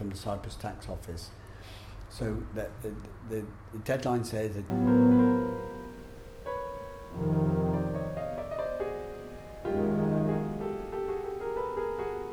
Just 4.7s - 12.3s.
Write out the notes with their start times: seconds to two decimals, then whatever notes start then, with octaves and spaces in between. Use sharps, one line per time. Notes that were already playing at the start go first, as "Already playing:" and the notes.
Already playing: A2 F#3 B3 F4 G4
4.87 A#4 C5
5.11 B4
5.19 A#4 C5
6.46 B4 C#5
7.10 F2 C3 D#3
7.73 C5 D5
7.95 C#5 D#5
8.17 D#5 F5
8.38 D5 E5
8.51 D#5
8.58 C5 D5
8.80 F#4 G#4
9.65 F#2 D#3 G#3 F4 G4
10.29 F#4 G#4
10.60 G4 A4
10.92 G4 A4
11.08 F#4 G#4
11.24 G4 A4
11.40 G#4 A#4
11.56 A4 B4
11.77 G#4 A#4
11.98 F#4 G#4